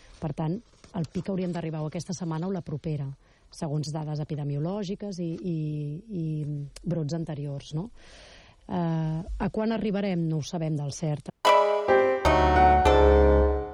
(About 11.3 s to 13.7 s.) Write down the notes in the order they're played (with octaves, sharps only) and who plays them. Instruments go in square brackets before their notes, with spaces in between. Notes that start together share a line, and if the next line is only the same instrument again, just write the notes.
[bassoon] G#3 [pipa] D5 E5 B5
[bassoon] C4 [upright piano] G4
[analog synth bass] D2 [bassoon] F#3 [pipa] A3 D#4
[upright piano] F#5
[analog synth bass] C#2 [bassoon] G#2 [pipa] D4 A4